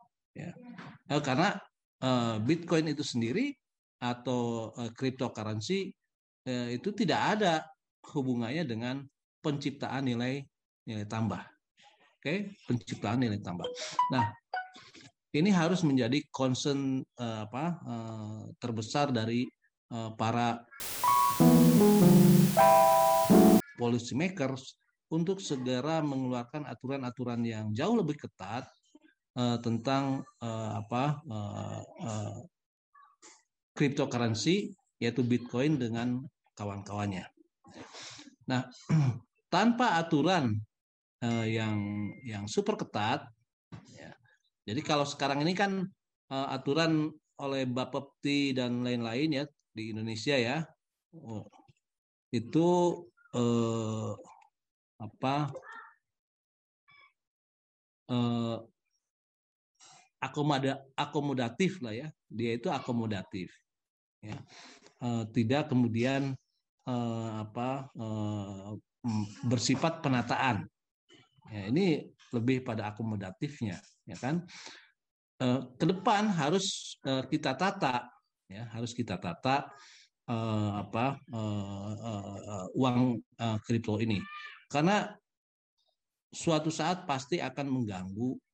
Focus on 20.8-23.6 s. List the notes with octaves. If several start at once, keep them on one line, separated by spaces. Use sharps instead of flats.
B5 C#6
E3 F3 A#3 B3
G#3 G#4
D3 F3 G3
E5 G5 B5
F#3 G#3 A3 C#4 E4 F#4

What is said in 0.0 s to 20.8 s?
Ya. Eh, karena uh, Bitcoin itu sendiri atau uh, cryptocurrency uh, itu tidak ada hubungannya dengan penciptaan nilai nilai tambah. Oke, penciptaan nilai tambah. Nah, ini harus menjadi concern uh, apa uh, terbesar dari uh, para